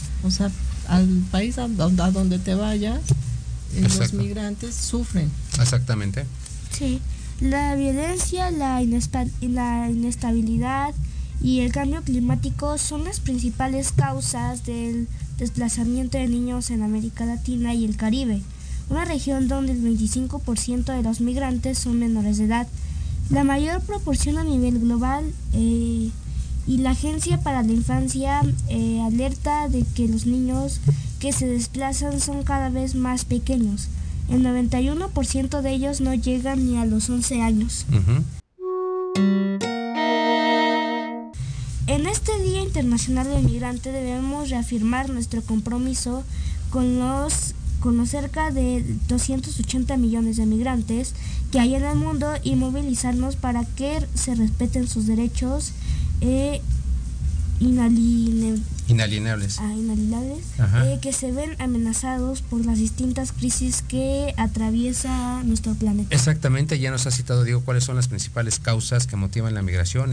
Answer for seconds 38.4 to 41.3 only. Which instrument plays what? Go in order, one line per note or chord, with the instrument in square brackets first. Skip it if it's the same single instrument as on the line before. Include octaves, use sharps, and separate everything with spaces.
[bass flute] F#4
[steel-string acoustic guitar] G3
[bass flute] A#3 [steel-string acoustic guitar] A#4 F#5
[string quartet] D#4 E5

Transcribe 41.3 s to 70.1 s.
En este Día Internacional del Migrante debemos reafirmar nuestro compromiso con los con los cerca de 280 millones de migrantes que hay en el mundo y movilizarnos para que se respeten sus derechos e inalienables, ah, inalienables eh, que se ven amenazados por las distintas crisis que atraviesa nuestro planeta. Exactamente, ya nos ha citado Diego cuáles son las principales causas que motivan la migración,